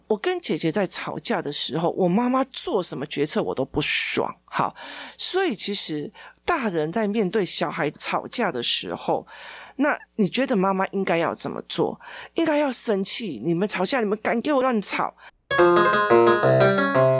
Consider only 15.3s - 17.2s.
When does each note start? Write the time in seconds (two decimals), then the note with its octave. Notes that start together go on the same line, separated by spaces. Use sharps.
15.51 C#5
15.59 F3 C5
15.77 G#3
15.85 C5
15.93 G#3
16.10 A#2
16.27 G#3
16.43 C2
16.61 G3 G5
16.78 C#4
16.95 C3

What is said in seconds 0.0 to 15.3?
我跟姐姐在吵架的时候，我妈妈做什么决策我都不爽。好，所以其实。大人在面对小孩吵架的时候，那你觉得妈妈应该要怎么做？应该要生气？你们吵架，你们敢给我乱吵？